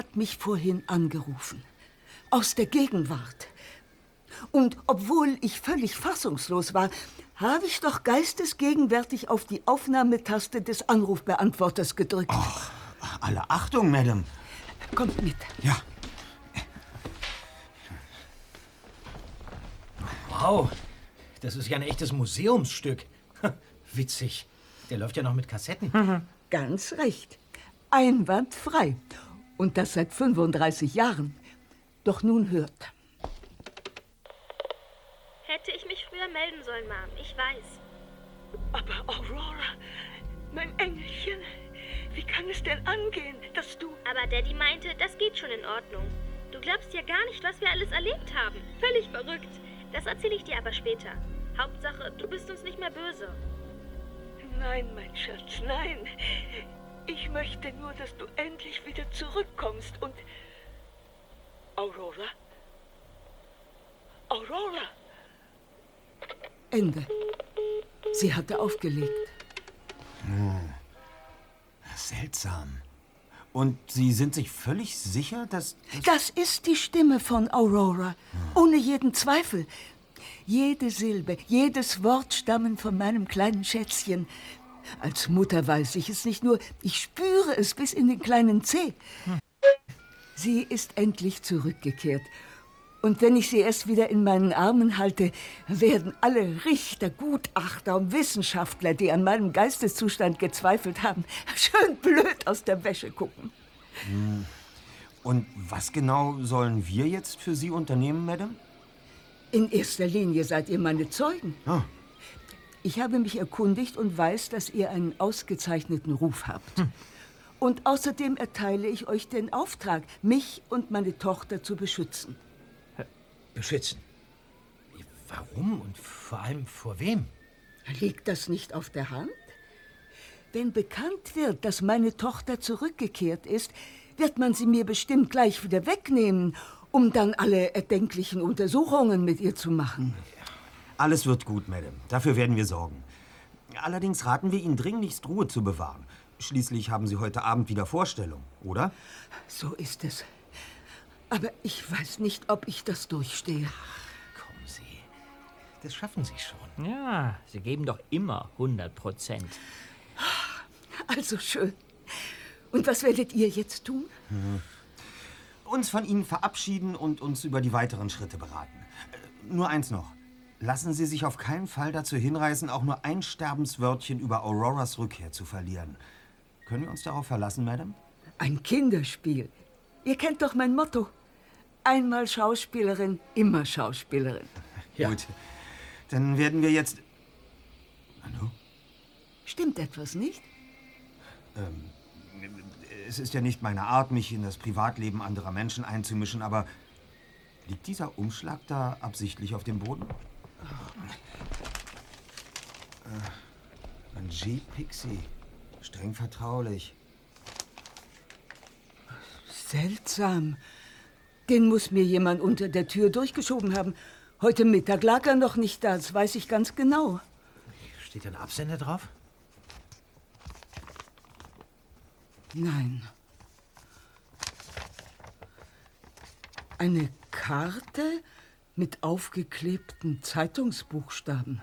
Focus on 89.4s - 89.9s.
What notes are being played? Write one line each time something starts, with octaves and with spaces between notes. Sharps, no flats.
C#5